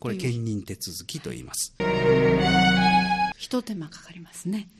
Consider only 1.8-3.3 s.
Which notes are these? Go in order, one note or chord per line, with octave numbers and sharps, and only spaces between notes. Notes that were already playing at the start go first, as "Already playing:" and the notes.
Already playing: C2 C3 D#3 F#3 A#4
F#5
G#5